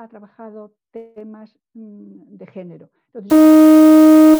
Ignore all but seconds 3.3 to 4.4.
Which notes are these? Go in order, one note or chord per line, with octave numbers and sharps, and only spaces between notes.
D#4